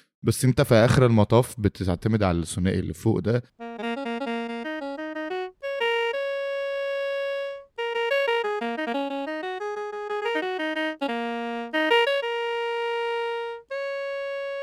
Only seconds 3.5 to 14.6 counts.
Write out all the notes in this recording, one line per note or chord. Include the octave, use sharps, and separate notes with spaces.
A#3
G#3
A#3
C#4
A#3
C#4
A#3
A#3
D#4
C#4
D#4
D#4
F#4
C#5
A#4
C#5
A#4
A#4
C#5
A#4
G#4
A#3
D#4
A#3
C#4
C#4
D#4
F#4
G#4
G#4
G#4
G#4
G#4
A#4
D#4
F#4
D#4
D#4
C#4
A#3
D#4
A#4
C#5
A#4
C#5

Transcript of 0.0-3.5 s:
بس انت في آخر المطاف بتعتمد على الثنائي اللي فوق ده.